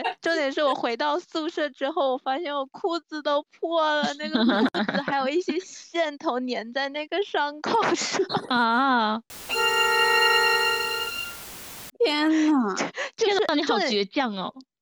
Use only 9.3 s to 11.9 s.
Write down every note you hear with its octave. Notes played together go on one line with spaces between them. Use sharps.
G4 A4 A#4 F6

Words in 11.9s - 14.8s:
天呐，天哪，你好倔强哦！